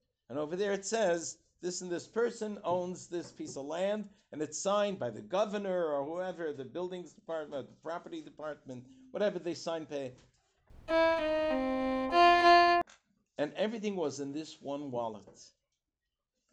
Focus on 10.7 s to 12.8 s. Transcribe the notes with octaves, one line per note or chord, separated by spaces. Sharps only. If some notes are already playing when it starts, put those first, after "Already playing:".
E4
D#4
C4
F4
F4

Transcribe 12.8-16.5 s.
And everything was in this one wallet.